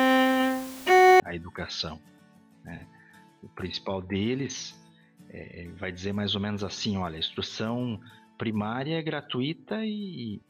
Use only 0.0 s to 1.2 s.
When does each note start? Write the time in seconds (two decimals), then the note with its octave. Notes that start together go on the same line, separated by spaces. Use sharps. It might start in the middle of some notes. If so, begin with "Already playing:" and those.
Already playing: C4
0.87 F#4